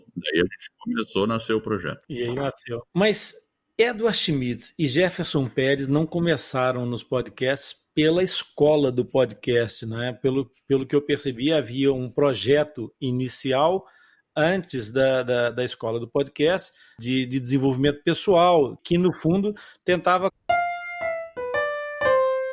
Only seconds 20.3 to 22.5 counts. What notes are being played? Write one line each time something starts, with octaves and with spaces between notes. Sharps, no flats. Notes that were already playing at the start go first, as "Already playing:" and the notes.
F5
E5
B4
D5
D5
C5